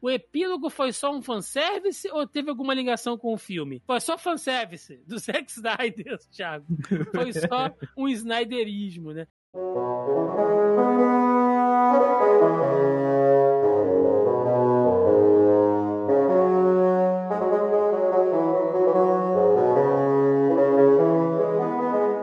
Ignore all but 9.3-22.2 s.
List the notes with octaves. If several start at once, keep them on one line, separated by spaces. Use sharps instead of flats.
F#3
B2
C#3
E3
F#3
G#3
B3
B3
C#4
B3
G#3
E3
C#3
G#2
F#2
G#2
B2
B2
F#2
G#2
C#3
F#3
G#3
F#3
G#3
G#3
F#3
F#3
E3
F#3
F#3
E3
F#3
G#2
B2
C#3
E3
C#3
C#3
E3
G#3
B3
B3
G#3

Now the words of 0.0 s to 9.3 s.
O epílogo foi só um fanservice ou teve alguma ligação com o filme? Foi só fanservice do Zack Snyder, Thiago. Foi só um Snyderismo, né?